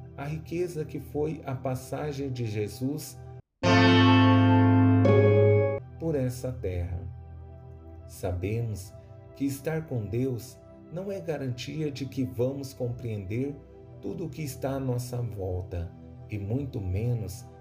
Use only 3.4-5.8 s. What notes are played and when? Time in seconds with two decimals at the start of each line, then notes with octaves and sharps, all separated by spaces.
3.63 G#2 F3 A3 C4
5.05 G#4 C#5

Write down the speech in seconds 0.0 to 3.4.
a riqueza que foi a passagem de Jesus